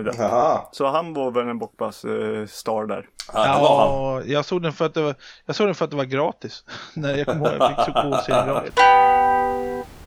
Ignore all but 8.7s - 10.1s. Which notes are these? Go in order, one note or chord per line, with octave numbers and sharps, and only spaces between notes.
B3 G4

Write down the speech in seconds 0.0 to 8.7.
Depp. Så han var väl en blockbuster-star eh, där. Ja, jag såg den för att det var, jag såg den för att det var gratis. Nej, jag kommer ihåg jag fick se gratis.